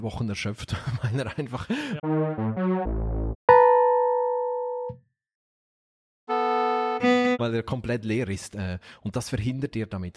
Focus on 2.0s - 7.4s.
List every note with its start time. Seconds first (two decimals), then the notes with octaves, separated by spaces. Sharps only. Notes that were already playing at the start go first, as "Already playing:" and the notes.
2.03 D#3
2.38 A2
2.56 F#3
2.85 A1
3.49 B4 A5 A#5
6.29 B3 A4
7.02 B3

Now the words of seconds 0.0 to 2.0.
Wochen erschöpft, weil er einfach, ja.